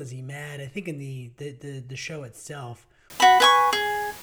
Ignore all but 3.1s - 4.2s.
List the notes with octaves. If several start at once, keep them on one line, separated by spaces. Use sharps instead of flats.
F#4 B5
B4 G#5 C#6
G#4